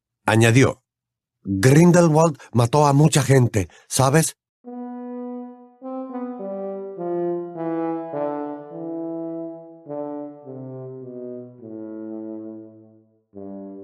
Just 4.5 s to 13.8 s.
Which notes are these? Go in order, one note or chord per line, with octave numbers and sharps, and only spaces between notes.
B3
C4
B3
G3
F3
E3
D3
E3
D3
C3
B2
A2
G2